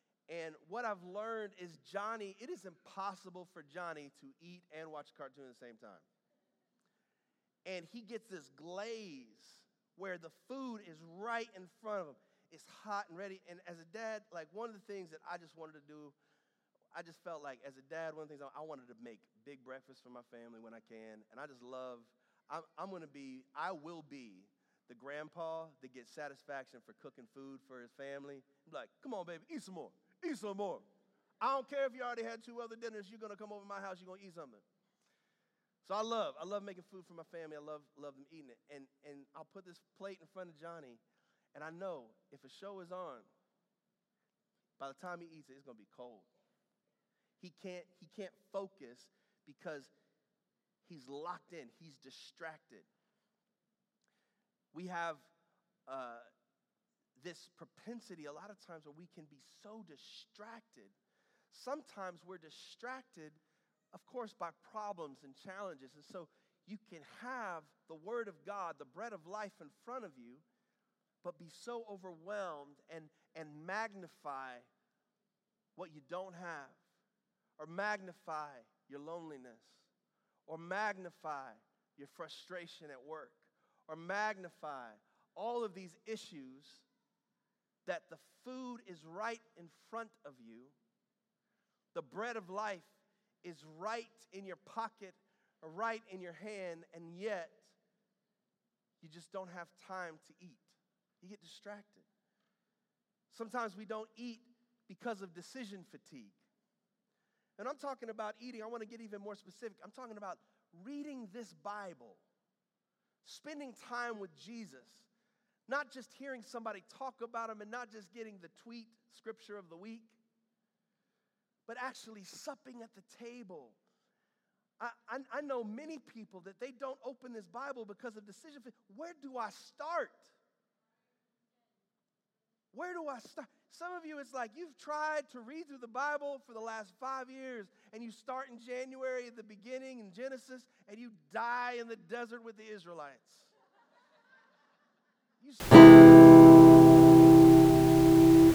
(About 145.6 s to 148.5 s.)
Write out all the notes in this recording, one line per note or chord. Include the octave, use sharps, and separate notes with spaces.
C3 E3 G#3 E4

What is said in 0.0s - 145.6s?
and what I've learned is Johnny, it is impossible for Johnny to eat and watch a cartoon at the same time. And he gets this glaze where the food is right in front of him. It's hot and ready. And as a dad, like one of the things that I just wanted to do, I just felt like as a dad, one of the things I wanted to make big breakfast for my family when I can. And I just love, I'm, I'm gonna be, I will be the grandpa that gets satisfaction for cooking food for his family. I'm like, come on, baby, eat some more. Eat some more. I don't care if you already had two other dinners, you're gonna come over to my house, you're gonna eat something. So I love, I love making food for my family. I love, love them eating it. And, and I'll put this plate in front of Johnny, and I know if a show is on, by the time he eats it, it's gonna be cold. He can't, he can't focus because he's locked in, he's distracted. We have uh, this propensity a lot of times where we can be so distracted. Sometimes we're distracted, of course, by problems and challenges. And so you can have the Word of God, the bread of life in front of you, but be so overwhelmed and, and magnify what you don't have, or magnify your loneliness, or magnify your frustration at work, or magnify all of these issues that the food is right in front of you, the bread of life is right in your pocket right in your hand, and yet you just don't have time to eat. You get distracted. Sometimes we don't eat because of decision fatigue. And I'm talking about eating, I want to get even more specific. I'm talking about reading this Bible, spending time with Jesus not just hearing somebody talk about them and not just getting the tweet scripture of the week, but actually supping at the table. I, I, I know many people that they don't open this Bible because of decision. Where do I start? Where do I start? some of you, it's like you've tried to read through the Bible for the last five years, and you start in January at the beginning in Genesis, and you die in the desert with the Israelites. You,